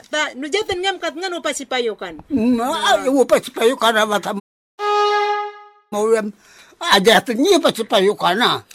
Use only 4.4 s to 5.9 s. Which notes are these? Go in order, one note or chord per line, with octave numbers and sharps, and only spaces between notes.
G#4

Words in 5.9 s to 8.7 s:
payo ka na bata mo yan. Ajat niya pa si payo ka na.